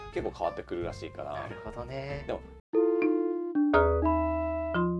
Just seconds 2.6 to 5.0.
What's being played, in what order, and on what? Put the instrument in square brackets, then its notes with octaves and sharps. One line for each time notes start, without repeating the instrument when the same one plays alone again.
[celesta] E4 A4 [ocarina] F4
[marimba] D#4
[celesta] D4
[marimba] D#2 A#5 F6 [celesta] G#4 D5 D#6 [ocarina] B4
[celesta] D#4 B5 [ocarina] E5
[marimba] F3 F4 C6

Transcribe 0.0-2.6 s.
結構変わってくるらしいから。なるほどね。でも